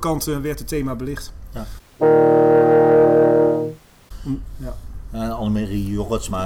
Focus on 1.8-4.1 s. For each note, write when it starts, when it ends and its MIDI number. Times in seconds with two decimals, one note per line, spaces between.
2.01 3.67 46
2.01 3.67 51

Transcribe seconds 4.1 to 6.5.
Om- ja. Uh, Annemarie Jorritsma